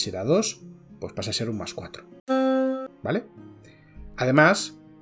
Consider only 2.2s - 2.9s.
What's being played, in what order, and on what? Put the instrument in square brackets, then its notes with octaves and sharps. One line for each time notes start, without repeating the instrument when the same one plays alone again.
[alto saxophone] C4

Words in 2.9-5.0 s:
¿vale? Además,